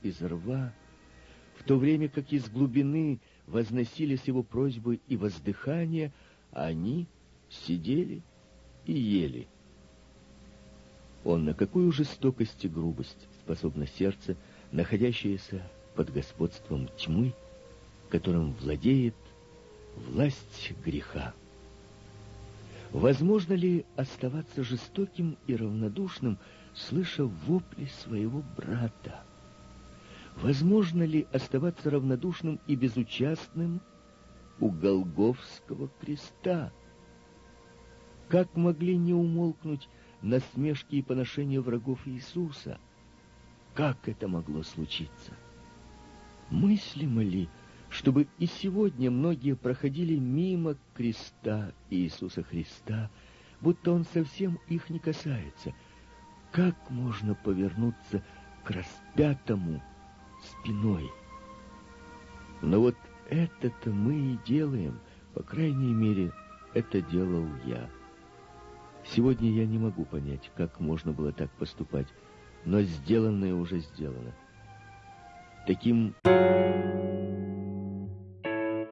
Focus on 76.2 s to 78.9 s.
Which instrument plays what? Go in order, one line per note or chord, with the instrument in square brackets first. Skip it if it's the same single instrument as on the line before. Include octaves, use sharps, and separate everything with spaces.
[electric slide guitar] G2 G#4 C#5 [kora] F#3 F4
[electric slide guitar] E4 A4 C#5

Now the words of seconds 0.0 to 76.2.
из рва, в то время как из глубины возносились его просьбы и воздыхания, они сидели и ели. Он на какую жестокость и грубость способно сердце, находящееся под господством тьмы, которым владеет власть греха. Возможно ли оставаться жестоким и равнодушным, слыша вопли своего брата? Возможно ли оставаться равнодушным и безучастным у Голговского креста? Как могли не умолкнуть насмешки и поношения врагов Иисуса? Как это могло случиться? Мыслимо ли, чтобы и сегодня многие проходили мимо креста Иисуса Христа, будто Он совсем их не касается. Как можно повернуться к распятому спиной? Но вот это-то мы и делаем, по крайней мере, это делал я. Сегодня я не могу понять, как можно было так поступать, но сделанное уже сделано. Таким